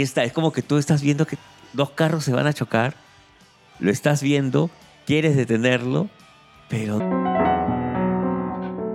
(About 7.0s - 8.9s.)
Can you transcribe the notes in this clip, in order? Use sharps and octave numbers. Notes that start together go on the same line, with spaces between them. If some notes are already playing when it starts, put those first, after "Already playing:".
Already playing: F#3 E5
C4
F#5
E2 E5
F#5
B2
F#3
C4
F#3
A3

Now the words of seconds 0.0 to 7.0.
está, es como que tú estás viendo que dos carros se van a chocar, lo estás viendo, quieres detenerlo, pero